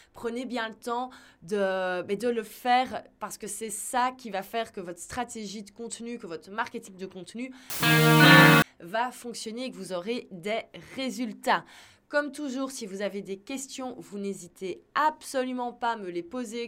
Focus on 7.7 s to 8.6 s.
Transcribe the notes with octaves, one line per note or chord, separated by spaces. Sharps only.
D#3 A#3
F#2 F3 F#6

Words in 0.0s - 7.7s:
prenez bien le temps de, de le faire parce que c'est ça qui va faire que votre stratégie de contenu, que votre marketing de contenu